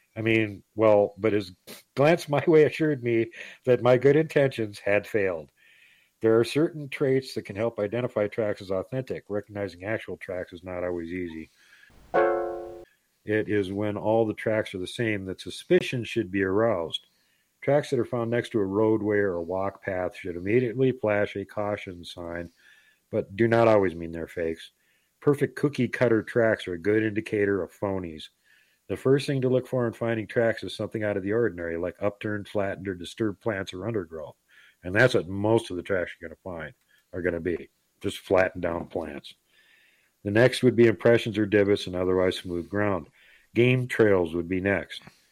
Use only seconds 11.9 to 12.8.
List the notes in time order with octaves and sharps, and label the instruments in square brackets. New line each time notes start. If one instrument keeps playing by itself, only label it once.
[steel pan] F4 A4 C5 C#5 F5 F#5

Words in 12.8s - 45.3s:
It is when all the tracks are the same that suspicion should be aroused. Tracks that are found next to a roadway or a walk path should immediately flash a caution sign, but do not always mean they're fakes. Perfect cookie cutter tracks are a good indicator of phonies. The first thing to look for in finding tracks is something out of the ordinary, like upturned, flattened, or disturbed plants or undergrowth. And that's what most of the tracks you're going to find are going to be just flattened down plants. The next would be impressions or divots and otherwise smooth ground. Game trails would be next.